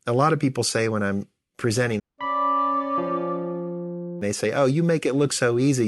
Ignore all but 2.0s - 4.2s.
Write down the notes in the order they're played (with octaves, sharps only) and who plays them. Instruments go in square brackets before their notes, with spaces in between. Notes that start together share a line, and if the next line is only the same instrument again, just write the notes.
[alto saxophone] C#4 [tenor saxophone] D5 [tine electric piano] B5
[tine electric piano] F3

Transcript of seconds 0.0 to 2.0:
A lot of people say when I'm presenting.